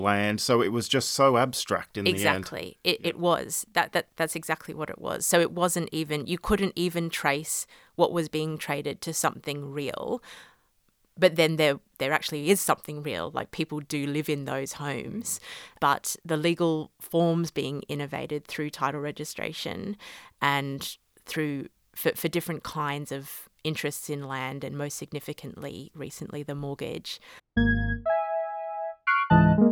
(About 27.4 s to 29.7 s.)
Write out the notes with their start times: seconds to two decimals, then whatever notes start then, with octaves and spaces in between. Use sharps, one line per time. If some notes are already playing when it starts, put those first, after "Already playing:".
27.56 G#1 A#3 G#6
28.06 E5 G#5
29.07 C#6 F6 F#6 C7 D7
29.30 C#2 G#2 E3 D#5 A5 F#6
29.58 G#3 A#3